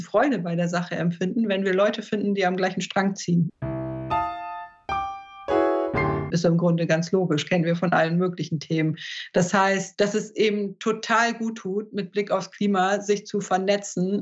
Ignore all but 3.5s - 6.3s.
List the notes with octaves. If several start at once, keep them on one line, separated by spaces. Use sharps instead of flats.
C2
F5 A5 D#6
G5 D6
E4 F#4 G#4 B4 C#5
D1 F#2 D3 G4 C6 C7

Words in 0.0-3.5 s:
Freude bei der Sache empfinden, wenn wir Leute finden, die am gleichen Strang ziehen.